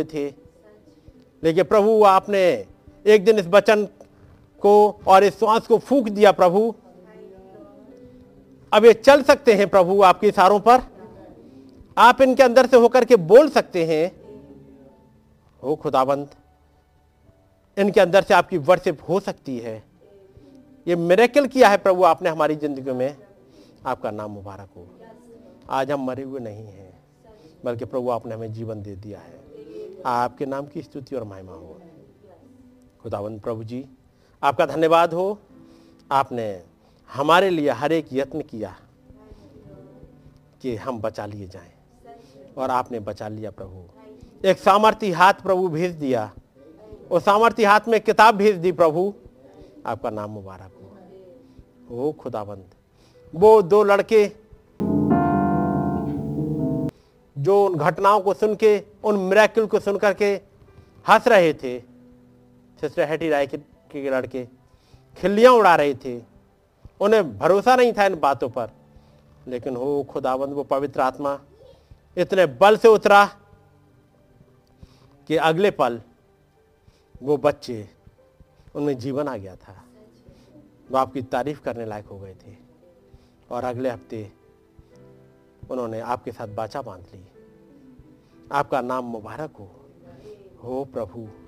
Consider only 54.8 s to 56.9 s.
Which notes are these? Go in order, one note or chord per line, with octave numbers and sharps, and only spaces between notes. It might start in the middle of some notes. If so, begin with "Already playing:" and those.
Already playing: F#2 C3 F3 G#3
D3
E2 F4
G3
E3
C#3
D2
D2
D#3
C3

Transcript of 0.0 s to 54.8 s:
थे। लेकिन प्रभु, आपने एक दिन इस वचन को और इस श्वास को फूक दिया प्रभु। अब ये चल सकते हैं प्रभु आपके इशारों पर। आप इनके अंदर से होकर के बोल सकते हैं, हो खुदाबंद, इनके अंदर से आपकी वर्शिप हो सकती है। ये मेरेकल किया है प्रभु आपने हमारी ज़िंदगी में। आपका नाम मुबारक हो। आज हम मरे हुए नहीं हैं, बल्कि प्रभु आपने हमें जीवन दे दिया है। आपके नाम की स्तुति और महिमा हो। खुदावंद प्रभु जी, आपका धन्यवाद हो। आपने हमारे लिए हर एक यत्न किया कि हम बचा लिए जाएँ। और आपने बचा लिया प्रभु। एक सामर्थ्य हाथ प्रभु भेज दिया। और सामर्थ्य हाथ में किताब भेज दी प्रभु। आपका नाम मुबारक हो। ओ खुदाबंद। वो दो लड़के